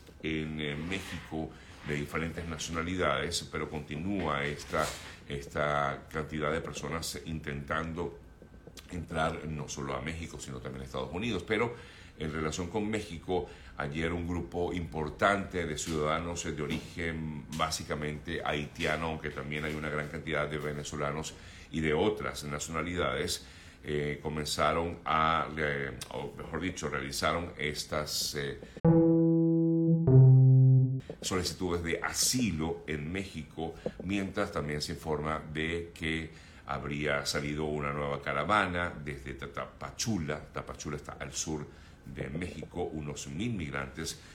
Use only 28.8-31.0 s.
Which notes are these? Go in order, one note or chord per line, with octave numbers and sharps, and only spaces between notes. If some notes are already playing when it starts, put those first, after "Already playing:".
E3
C3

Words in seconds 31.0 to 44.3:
solicitudes de asilo en México, mientras también se informa de que habría salido una nueva caravana desde Tapachula, Tapachula está al sur de México, unos mil migrantes